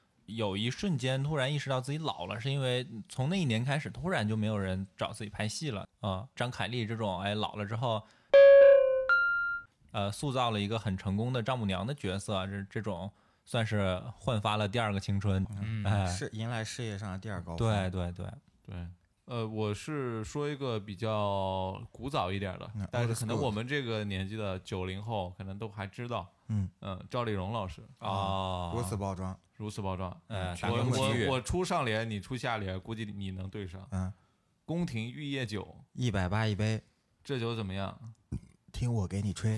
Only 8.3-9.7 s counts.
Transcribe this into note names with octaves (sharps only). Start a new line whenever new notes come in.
C#5
C5
F6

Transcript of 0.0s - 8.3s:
有一瞬间突然意识到自己老了，是因为从那一年开始，突然就没有人找自己拍戏了啊、张凯丽这种，哎，老了之后，